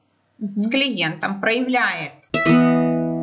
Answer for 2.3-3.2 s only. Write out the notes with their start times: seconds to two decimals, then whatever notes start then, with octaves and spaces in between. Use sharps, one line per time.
2.34 E5
2.45 E3 B3 D#5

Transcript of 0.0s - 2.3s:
угу. с клиентом проявляет